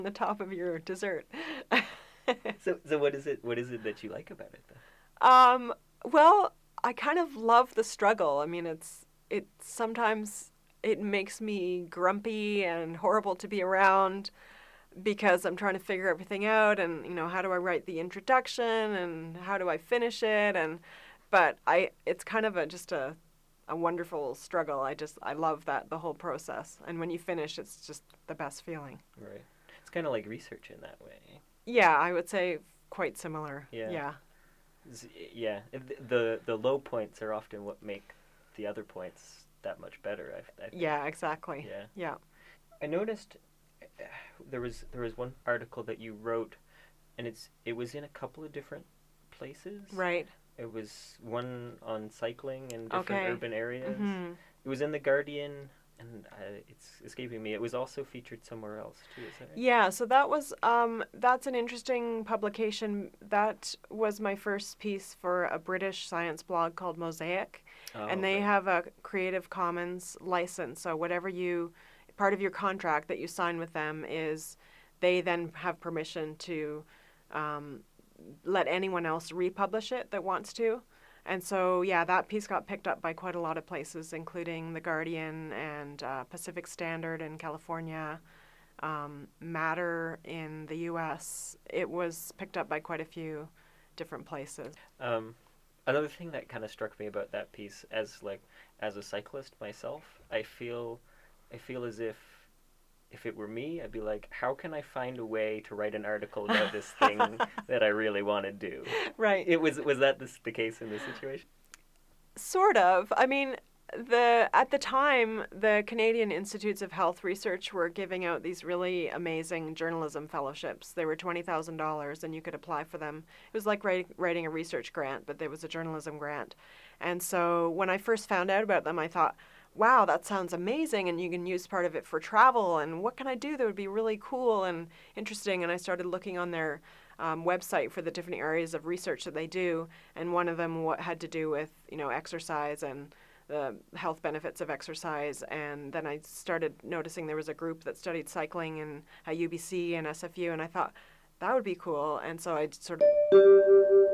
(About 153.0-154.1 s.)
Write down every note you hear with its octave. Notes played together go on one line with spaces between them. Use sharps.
D5
G4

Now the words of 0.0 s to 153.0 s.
the top of your dessert. So so what is it what is it that you like about it then? um, well, I kind of love the struggle. I mean, it's it sometimes it makes me grumpy and horrible to be around because I'm trying to figure everything out and you know how do I write the introduction and how do I finish it and but I it's kind of a just a a wonderful struggle. I just I love that the whole process and when you finish it's just the best feeling. Right. It's kind of like research in that way. Yeah, I would say quite similar. Yeah. Yeah. Z- Yeah, the the low points are often what make the other points that much better. I, I. Yeah, exactly. Yeah. Yeah. I noticed uh, there was there was one article that you wrote, and it's it was in a couple of different places. Right. It was one on cycling in different Okay. urban areas. Mhm. It was in the Guardian, and uh, it's escaping me. It was also featured somewhere else too. Is that right? Yeah, so that was um, that's an interesting publication. That was my first piece for a British science blog called Mosaic, Oh, and they have a Creative Commons license. So whatever you, part of your contract that you sign with them is, they then have permission to um, let anyone else republish it that wants to. And so, yeah, that piece got picked up by quite a lot of places, including The Guardian and uh, Pacific Standard in California, um, Matter in the US. It was picked up by quite a few different places. Um, another thing that kind of struck me about that piece, as like as a cyclist myself, I feel, I feel as if, if it were me, I'd be like, how can I find a way to write an article about this thing that I really want to do? Right. It was was that this, the case in this situation? Sort of. I mean, the at the time, the Canadian Institutes of Health Research were giving out these really amazing journalism fellowships. They were twenty thousand dollars, and you could apply for them. It was like writing, writing a research grant, but there was a journalism grant. And so when I first found out about them, I thought, "Wow, that sounds amazing!" And you can use part of it for travel. And what can I do that would be really cool and interesting? And I started looking on their um, website for the different areas of research that they do, and one of them what had to do with you know exercise and the health benefits of exercise. And then I started noticing there was a group that studied cycling and at UBC and SFU, and I thought that would be cool. And so I sort